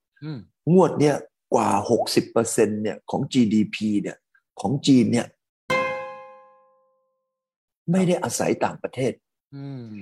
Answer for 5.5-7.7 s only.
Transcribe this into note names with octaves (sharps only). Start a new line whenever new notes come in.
C5 G#5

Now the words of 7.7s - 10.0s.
ไม่ได้อาศัยต่างประเทศอืม